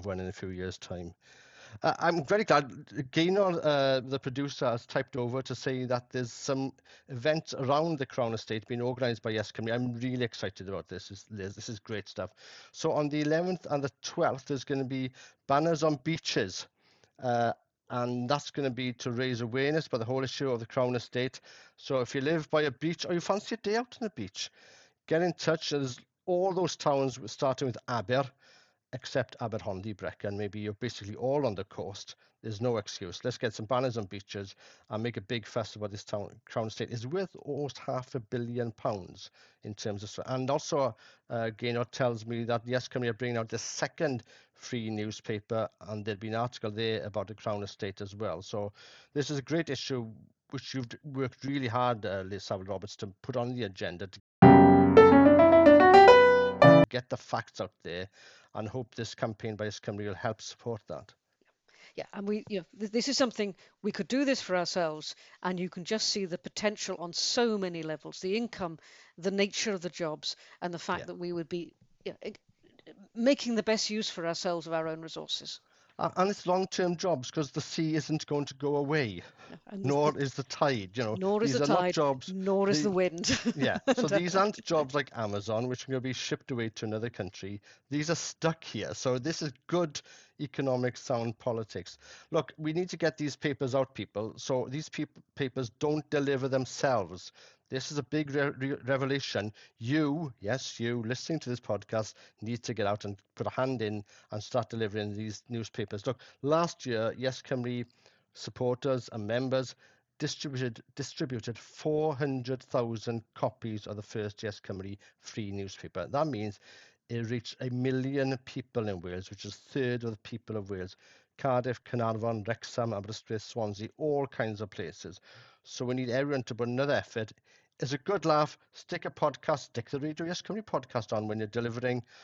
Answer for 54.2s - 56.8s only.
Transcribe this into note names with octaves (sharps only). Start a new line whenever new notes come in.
F#2 C#3 G3 B3 G4
A4
C#4
D4
E4
E4
D4
F#4
G4
B4
C#3 E3 D5